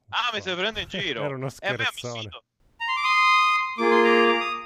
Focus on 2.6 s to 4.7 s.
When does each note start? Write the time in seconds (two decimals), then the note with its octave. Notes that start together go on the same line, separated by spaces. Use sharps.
2.80 A#5
2.88 C6
2.96 D6
3.04 C6 D#6
3.78 A#3 F4 G#4 D6
3.91 C6
4.04 A#5 D6
4.28 D6
4.40 D#6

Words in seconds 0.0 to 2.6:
Ah, mi stai prendendo in giro. Era uno E mi scherzone. fido.